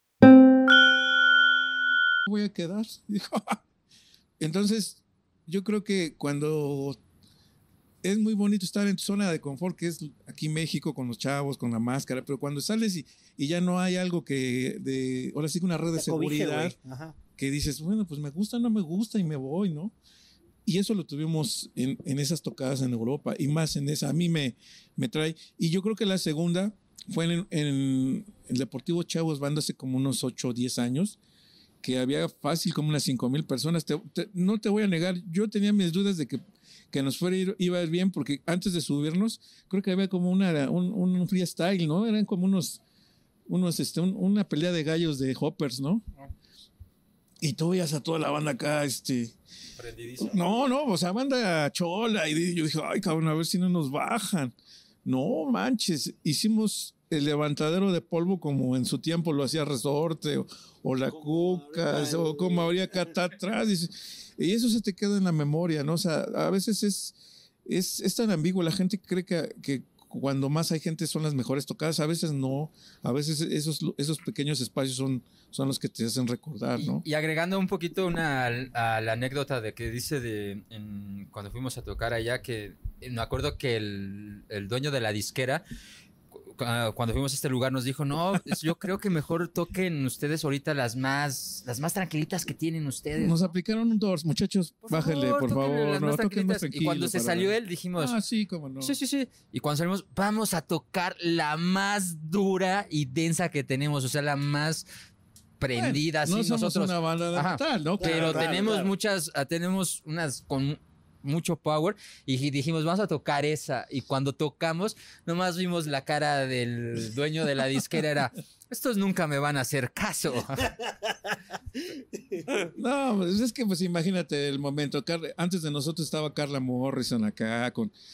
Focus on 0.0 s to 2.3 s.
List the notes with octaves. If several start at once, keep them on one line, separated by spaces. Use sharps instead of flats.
C4
F6 F#6 G7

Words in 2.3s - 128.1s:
voy a quedar. Dijo, entonces, yo creo que cuando es muy bonito estar en tu zona de confort, que es aquí México con los chavos, con la máscara, pero cuando sales y, y ya no hay algo que, de, ahora sí que una red de cobije, seguridad. Ajá. que dices, bueno, pues me gusta, no me gusta y me voy, ¿no? Y eso lo tuvimos en, en esas tocadas en Europa y más en esa. A mí me, me trae. Y yo creo que la segunda fue en, en el Deportivo Chavos Banda hace como unos 8 o 10 años, que había fácil como unas 5 mil personas. Te- te- no te voy a negar, yo tenía mis dudas de que, que nos fuera ir- iba a ir bien, porque antes de subirnos, creo que había como una, un, un freestyle, ¿no? Eran como unos, unos este, un- una pelea de gallos de hoppers, ¿no? Y tú veías a toda la banda acá, este. No, no, o sea, banda chola. Y yo dije, ay, cabrón, a ver si no nos bajan. No manches, hicimos el levantadero de polvo como en su tiempo lo hacía Resorte o, o la Cuca, o como habría acá atrás. Y eso se te queda en la memoria, ¿no? O sea, a veces es, es, es tan ambiguo. La gente cree que, que cuando más hay gente son las mejores tocadas. A veces no. A veces esos, esos pequeños espacios son, son los que te hacen recordar, ¿no? Y, y agregando un poquito una, a la anécdota de que dice de en- cuando fuimos a tocar allá, que eh, me acuerdo que el, el dueño de la disquera, cuando fuimos a este lugar, nos dijo, no, yo creo que mejor toquen ustedes ahorita las más, las más tranquilitas que tienen ustedes. Nos ¿no? aplicaron un doors, muchachos. Por bájenle, por favor. las no, más toquen más tranquilitas. y cuando se salió él, dijimos, Ah, sí, cómo no. Sí, sí, sí. Y cuando salimos, vamos a tocar la más dura y densa que tenemos, o sea, la más prendida, no así somos nosotros. una banda de metal, ¿no? Pero Claro, tenemos claro. muchas, ah, tenemos unas con mucho power y di- dijimos, vamos a tocar esa. Y cuando tocamos, nomás vimos la cara del dueño de la disquera, era, estos nunca me van a hacer caso. No, pues es que pues imagínate el momento. Antes de nosotros estaba Carla Morrison acá con